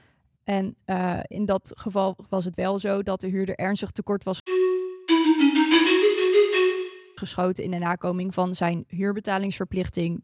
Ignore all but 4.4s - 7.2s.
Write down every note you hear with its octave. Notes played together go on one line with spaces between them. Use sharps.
F#4
E4
D#4
C#4
D#4
E4
F#4
G#4
F#4
G#4
F#4